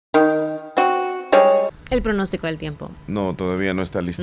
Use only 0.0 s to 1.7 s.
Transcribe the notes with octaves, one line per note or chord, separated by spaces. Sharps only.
D#3
C4 F#4
G3 G#3 C#5